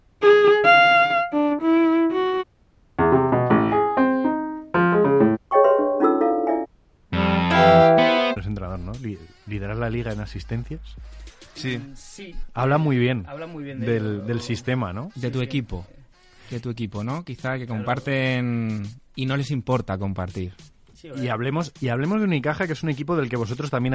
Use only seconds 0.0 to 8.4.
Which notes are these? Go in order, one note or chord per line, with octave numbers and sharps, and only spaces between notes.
G#4
F5
D4
E4
F#4
E2
C3
B2
A1
G#4
C4
D#4
F3
G#3
C#3
A2
G#4 C#5 D#5 G5 C#6
G4 B4 C#5 E5 C6
D4
C#4 D#4 F4 A4 E6
E4 A4 D5 F5
E4 D5 E5 G#5
F2 G3
E3 E4 G4 F5
B3 C5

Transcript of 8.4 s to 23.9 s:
eres entrenador, ¿no? Li- liderar la liga en asistencias. Sí, Sí. Habla muy bien. Habla muy bien de del, sistema, ¿no? De tu sí. equipo. De tu equipo, ¿no? Quizá que comparten y no les importa compartir. Sí, Y hablemos, y hablemos de Unicaja, que es un equipo del que vosotros también